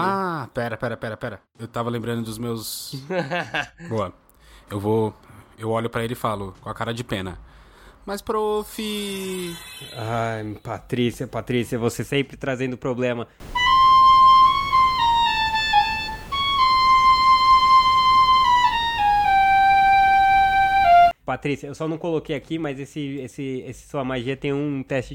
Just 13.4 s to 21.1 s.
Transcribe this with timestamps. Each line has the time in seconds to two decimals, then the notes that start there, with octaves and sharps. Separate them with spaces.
13.55 B5
13.66 C6
14.46 C#6
14.72 C6
14.99 A#5
15.26 A5
15.52 A5
15.73 G#5
15.79 A5
16.32 C#6
16.58 C6
18.44 B5
18.64 A5
18.71 A#5
18.98 G#5
19.24 G5
20.84 F5